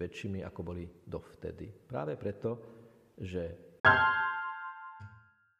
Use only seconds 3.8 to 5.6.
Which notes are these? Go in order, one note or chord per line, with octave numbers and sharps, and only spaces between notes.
A5 C6 F6 G6 G#6